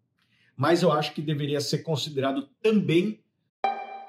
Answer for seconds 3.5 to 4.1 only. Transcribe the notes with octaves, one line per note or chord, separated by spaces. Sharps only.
G5